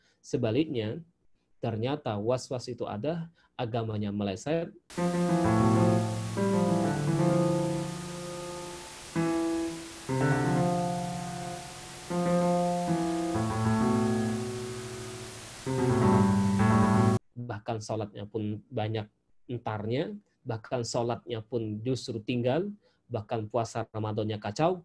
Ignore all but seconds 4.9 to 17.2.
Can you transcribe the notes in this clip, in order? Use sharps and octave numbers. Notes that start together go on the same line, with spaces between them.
F3
F3
E3
A2
B2
F3
G3
F3
E3
D3
D3
E3
F3
F3
E3
C3
D3
D3
F3
F3
F3
F3
F3
E3
A2
A2
A2
B2
C3
B2
A2
G2
G2
A2
G2
A2
B2